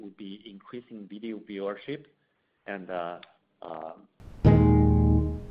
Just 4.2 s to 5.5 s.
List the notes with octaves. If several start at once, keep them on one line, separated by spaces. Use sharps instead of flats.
D#2 A#2 D#3 G#3